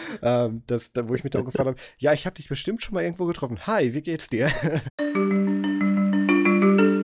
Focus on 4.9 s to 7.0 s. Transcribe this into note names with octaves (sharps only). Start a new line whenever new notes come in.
D4 D5
G3 G4
G3
D4
D4
G3
G3
D4
D4 F4
G3 F4
G3 G4
D4 A4